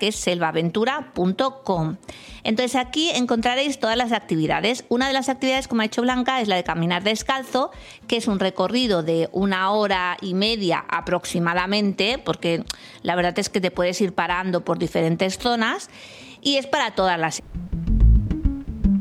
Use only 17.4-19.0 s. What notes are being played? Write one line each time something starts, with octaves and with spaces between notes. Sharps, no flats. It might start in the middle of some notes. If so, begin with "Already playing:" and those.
F3
E3
F1
A1
G#2
D#4
C#4
D2
G3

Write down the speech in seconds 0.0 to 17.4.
que es selvaventura.com. Entonces aquí encontraréis todas las actividades. Una de las actividades, como ha dicho Blanca, es la de caminar descalzo, que es un recorrido de una hora y media aproximadamente, porque la verdad es que te puedes ir parando por diferentes zonas y es para todas las